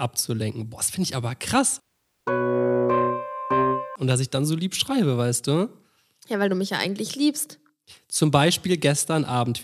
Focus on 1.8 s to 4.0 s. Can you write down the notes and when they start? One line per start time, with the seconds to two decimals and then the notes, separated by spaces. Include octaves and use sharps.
2.27 B2 B4 C#5
2.89 C5 D5
3.50 C3 C5 D5